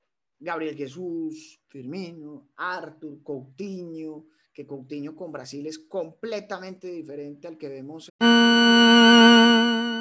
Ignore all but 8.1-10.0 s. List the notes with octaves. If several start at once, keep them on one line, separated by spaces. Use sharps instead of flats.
A#3 F#6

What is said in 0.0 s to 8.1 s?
Gabriel Jesús, Firmino, Artur, Coutinho, que Coutinho con Brasil es completamente diferente al que vemos